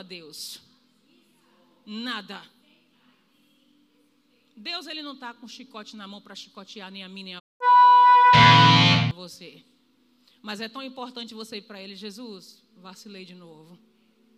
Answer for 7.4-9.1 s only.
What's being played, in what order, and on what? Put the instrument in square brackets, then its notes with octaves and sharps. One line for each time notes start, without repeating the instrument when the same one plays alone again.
[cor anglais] B4
[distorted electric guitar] F2 [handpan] A#2 D#3 A#3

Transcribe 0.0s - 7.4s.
a Deus. Nada. Deus ele não está com chicote na mão para chicotear nem a mim nem a